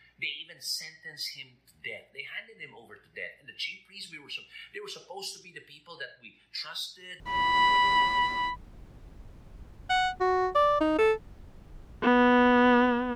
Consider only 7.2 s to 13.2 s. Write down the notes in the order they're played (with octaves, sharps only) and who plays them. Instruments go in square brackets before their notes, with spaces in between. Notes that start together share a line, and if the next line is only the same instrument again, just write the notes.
[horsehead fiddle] B5
[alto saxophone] F#5
F#4
D5
D#4
A4
[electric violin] B3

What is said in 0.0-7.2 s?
they even sentenced him to death. They handed him over to death. And the chief priests, we were they were supposed to be the people that we trusted.